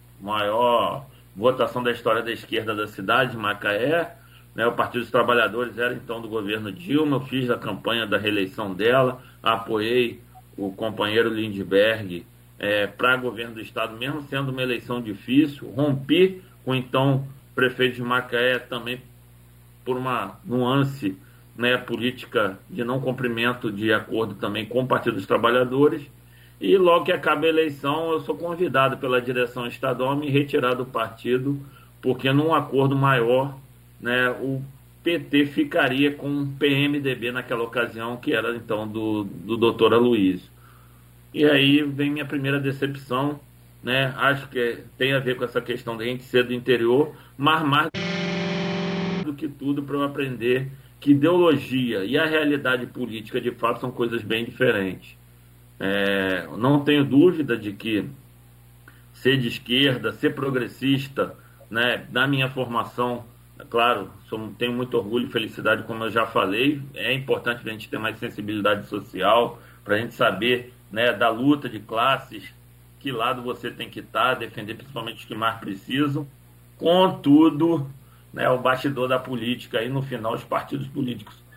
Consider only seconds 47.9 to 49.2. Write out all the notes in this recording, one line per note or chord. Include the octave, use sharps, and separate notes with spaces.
F3 G3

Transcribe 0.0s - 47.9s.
maior votação da história da esquerda da cidade, Macaé. Né, o Partido dos Trabalhadores era então do governo Dilma, eu fiz a campanha da reeleição dela, apoiei o companheiro Lindbergh é, para governo do estado, mesmo sendo uma eleição difícil, rompi com então prefeito de Macaé também por uma nuance né, política de não cumprimento de acordo também com o Partido dos Trabalhadores. E logo que acaba a eleição, eu sou convidado pela direção estadual a me retirar do partido, porque num acordo maior, né, o PT ficaria com o PMDB naquela ocasião, que era então do, do doutor Aloysio. E aí vem minha primeira decepção, né? Acho que tem a ver com essa questão da gente ser do interior, mas mais